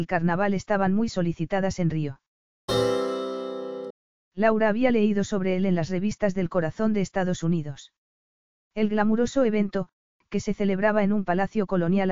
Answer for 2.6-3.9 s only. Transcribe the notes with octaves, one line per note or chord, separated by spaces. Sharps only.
E3 G3 C4 C5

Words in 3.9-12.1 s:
Laura había leído sobre él en las revistas del corazón de Estados Unidos. El glamuroso evento, que se celebraba en un palacio colonial